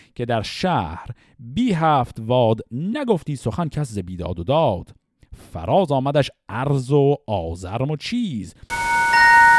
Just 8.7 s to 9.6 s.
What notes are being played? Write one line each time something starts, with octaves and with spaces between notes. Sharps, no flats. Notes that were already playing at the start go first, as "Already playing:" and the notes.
Already playing: A#5 F#6 C#7
A#5 F#6 A#6